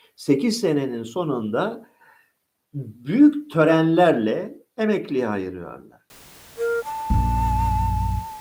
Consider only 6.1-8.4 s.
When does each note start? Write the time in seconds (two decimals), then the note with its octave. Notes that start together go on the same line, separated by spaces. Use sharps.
6.58 A#4
6.85 A5
7.10 A#1 F#2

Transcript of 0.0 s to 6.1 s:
Sekiz senenin sonunda büyük törenlerle emekliye ayırıyorlar.